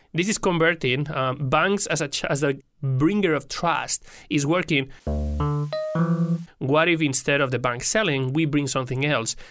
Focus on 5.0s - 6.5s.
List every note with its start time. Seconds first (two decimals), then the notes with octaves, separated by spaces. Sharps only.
5.07 D2
5.40 D3
5.73 D#5
5.95 E3 F3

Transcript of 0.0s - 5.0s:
this is converting um, banks as a as a bringer of trust is working.